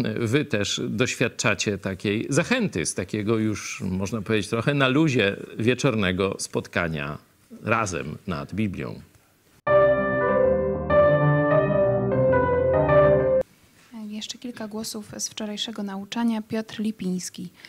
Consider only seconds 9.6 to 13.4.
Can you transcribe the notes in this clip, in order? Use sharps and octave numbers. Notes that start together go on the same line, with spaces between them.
C2 D5
C3
G3
C2
B4
G3 C5
D#2
G3
D#2
F2 D5
D3
D3
D3
C2 D#5
G3
D5
B2
C2
C3 C5
F2
B4
F2
C3 C5
D2 D#5
C3 D5
G3 C5
C5